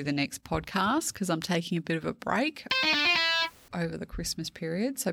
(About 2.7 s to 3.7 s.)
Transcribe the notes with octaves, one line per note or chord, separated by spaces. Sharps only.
C5
D#4
D4
F4
E4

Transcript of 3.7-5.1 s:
over the Christmas period. So